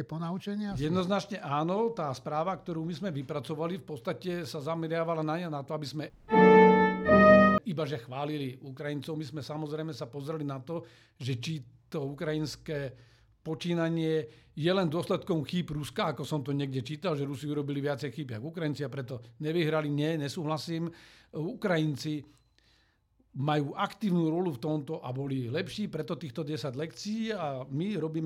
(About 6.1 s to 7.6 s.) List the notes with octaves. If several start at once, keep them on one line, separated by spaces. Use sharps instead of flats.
D#3 F#3 A#3 D4 A4
E2 B2 G3 D#5